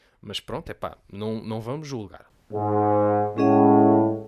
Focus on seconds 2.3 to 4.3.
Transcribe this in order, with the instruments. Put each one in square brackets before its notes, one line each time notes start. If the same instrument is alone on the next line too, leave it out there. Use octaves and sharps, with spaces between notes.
[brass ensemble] G#2
[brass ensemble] A2 [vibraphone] G#3 C#4 G#4 D#5 F#5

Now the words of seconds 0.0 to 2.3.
Mas pronto, é pá, não, não vamos julgar.